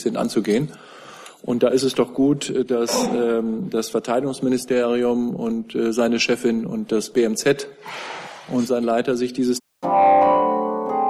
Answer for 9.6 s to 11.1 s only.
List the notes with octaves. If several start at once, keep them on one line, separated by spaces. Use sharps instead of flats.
C3 F3 G3 D4
F#3 A3 F#4 B5
C4 G#4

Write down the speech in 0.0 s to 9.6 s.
sind, anzugehen. Und da ist es doch gut, dass ähm, das Verteidigungsministerium und äh, seine Chefin und das BMZ und sein Leiter sich dieses